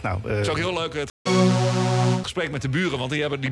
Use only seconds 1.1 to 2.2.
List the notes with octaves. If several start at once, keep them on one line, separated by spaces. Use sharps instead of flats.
B2 F#3 C#6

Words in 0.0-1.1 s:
Nou, eh, Het is ook heel leuk eh, het